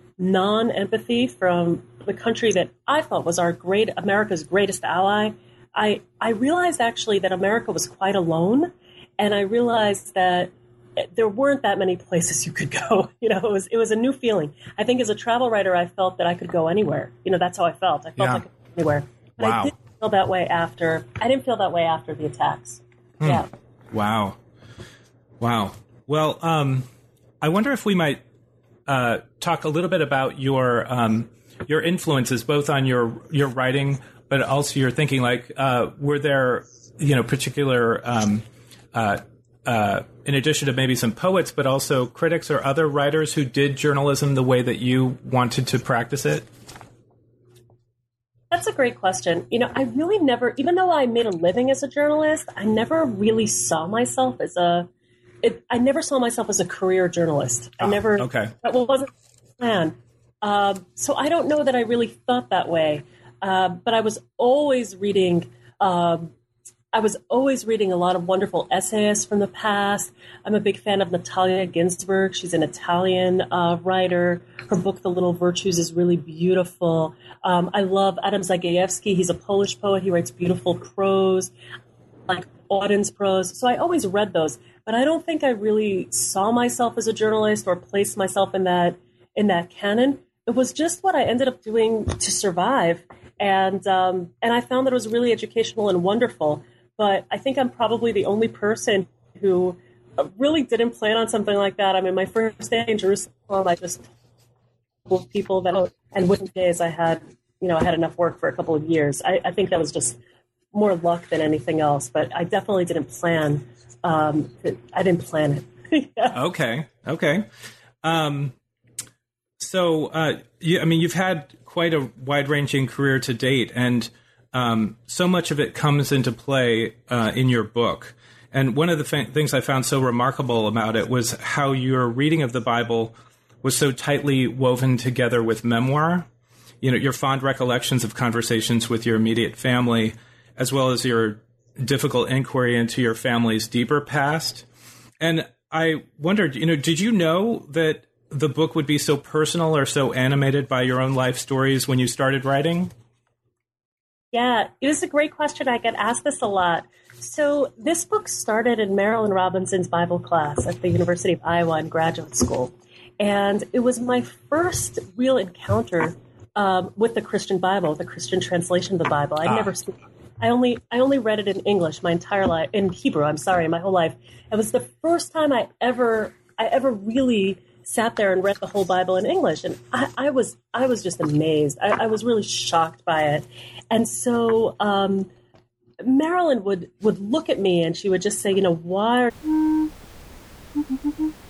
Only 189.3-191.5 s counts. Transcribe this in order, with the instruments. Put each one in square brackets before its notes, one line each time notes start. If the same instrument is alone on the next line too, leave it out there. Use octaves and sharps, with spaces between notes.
[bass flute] D#4
D4
C4
D4
D#4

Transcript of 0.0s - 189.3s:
non empathy from the country that I thought was our great America's greatest ally, I I realized actually that America was quite alone, and I realized that there weren't that many places you could go. You know, it was it was a new feeling. I think as a travel writer, I felt that I could go anywhere. You know, that's how I felt. I felt yeah. Go anywhere. But wow. I didn't feel that way after. I didn't feel that way after the attacks. Hmm. Yeah. Wow. Wow. Well, um, I wonder if we might uh, talk a little bit about your um, your influences, both on your your writing, but also your thinking. Like, uh, were there you know particular um, uh, uh, in addition to maybe some poets, but also critics or other writers who did journalism the way that you wanted to practice it? That's a great question. You know, I really never, even though I made a living as a journalist, I never really saw myself as a it, I never saw myself as a career journalist. I oh, never. Okay. That wasn't the plan. Um, so I don't know that I really thought that way. Uh, but I was always reading. Um, I was always reading a lot of wonderful essayists from the past. I'm a big fan of Natalia Ginzburg. She's an Italian uh, writer. Her book, The Little Virtues, is really beautiful. Um, I love Adam Zagajewski. He's a Polish poet. He writes beautiful prose, like Auden's prose. So I always read those but I don't think I really saw myself as a journalist or placed myself in that in that canon. It was just what I ended up doing to survive, and um, and I found that it was really educational and wonderful. But I think I'm probably the only person who really didn't plan on something like that. I mean, my first day in Jerusalem, I just told people that, and within days, I had you know I had enough work for a couple of years. I, I think that was just more luck than anything else. But I definitely didn't plan um, I didn't plan it. yeah. Okay. Okay. Um, so, uh, you, I mean, you've had quite a wide ranging career to date, and um, so much of it comes into play uh, in your book. And one of the fa- things I found so remarkable about it was how your reading of the Bible was so tightly woven together with memoir. You know, your fond recollections of conversations with your immediate family, as well as your difficult inquiry into your family's deeper past. And I wondered, you know, did you know that the book would be so personal or so animated by your own life stories when you started writing? Yeah, it was a great question. I get asked this a lot. So, this book started in Marilynne Robinson's Bible class at the University of Iowa in graduate school. And it was my first real encounter um, with the Christian Bible, the Christian translation of the Bible. I'd ah. never seen I only I only read it in English my entire life in Hebrew. I'm sorry, my whole life. It was the first time I ever I ever really sat there and read the whole Bible in English, and I, I was I was just amazed. I, I, was really shocked by it, and so um, Marilynne would would look at me and she would just say, you know, why are